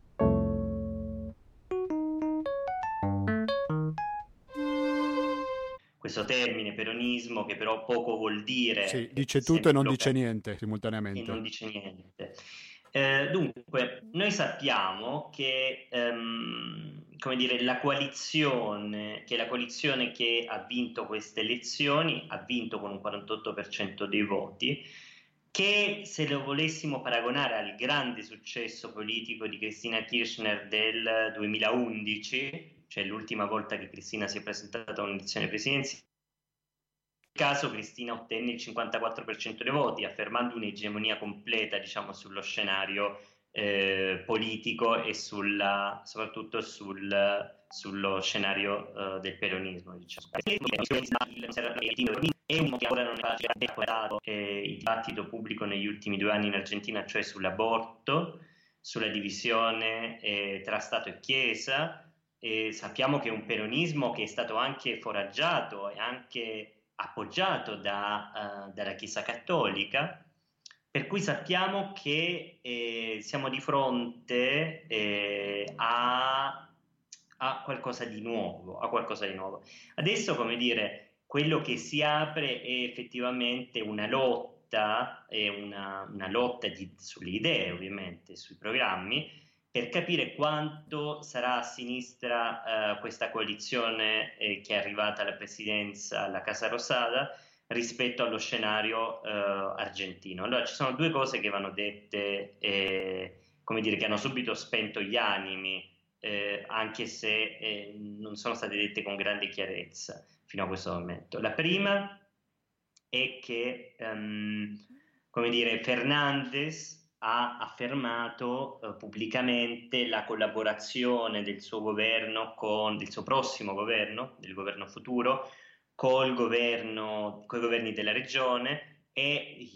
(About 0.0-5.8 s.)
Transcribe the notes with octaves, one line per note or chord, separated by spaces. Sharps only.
C2 F2 A3 C#5
F#4
D#4
D#4
C#5
F#5
A5
G2
A3
C#5
D#3
G#5
D4 C5